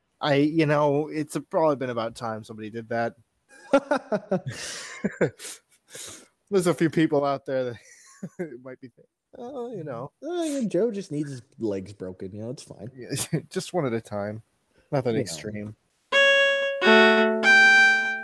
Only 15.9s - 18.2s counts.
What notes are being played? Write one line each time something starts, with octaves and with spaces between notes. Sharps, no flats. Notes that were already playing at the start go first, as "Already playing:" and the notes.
C#5
A3 F#4
G5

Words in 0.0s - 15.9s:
I you know it's probably been about time somebody did that. There's a few people out there that might be, oh, you know, Uh, Joe just needs his legs broken. You know, it's fine. yeah, just one at a time, nothing You know. extreme.